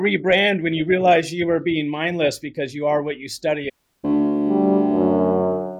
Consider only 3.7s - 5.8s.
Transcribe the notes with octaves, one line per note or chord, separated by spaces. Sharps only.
D2
G3
F#2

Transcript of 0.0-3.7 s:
rebrand when you realized you were being mindless because you are what you study,